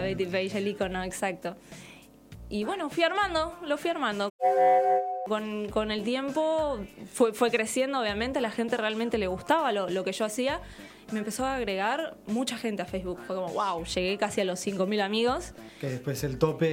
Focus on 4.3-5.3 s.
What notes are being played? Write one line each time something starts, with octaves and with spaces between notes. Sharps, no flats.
G4 C5 F#5